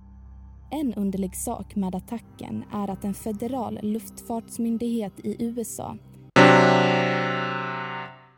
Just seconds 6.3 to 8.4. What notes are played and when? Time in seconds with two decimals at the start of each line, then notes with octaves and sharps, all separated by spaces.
6.36 C3 F#3 D4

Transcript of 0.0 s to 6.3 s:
En underlig sak med attacken är att en federal luftfartsmyndighet i USA,